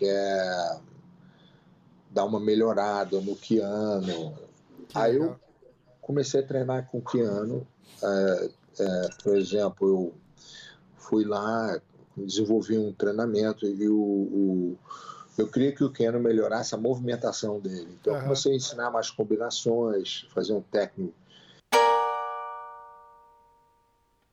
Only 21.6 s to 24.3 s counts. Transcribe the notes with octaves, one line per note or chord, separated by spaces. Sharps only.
A#4 D5 F#5 G#5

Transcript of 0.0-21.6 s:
quer dar uma melhorada no Keanu. Que Aí legal. eu comecei a treinar com o Keanu. É, é, por exemplo, eu fui lá, desenvolvi um treinamento e o, o eu queria que o Keno melhorasse a movimentação dele. Então, uhum. eu comecei a ensinar mais combinações, fazer um técnico